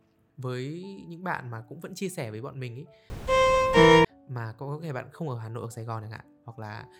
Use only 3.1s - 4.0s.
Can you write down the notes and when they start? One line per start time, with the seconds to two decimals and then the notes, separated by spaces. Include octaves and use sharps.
3.28 C5
3.74 E3 A#4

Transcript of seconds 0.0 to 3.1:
với những bạn mà cũng vẫn chia sẻ với bọn mình ấy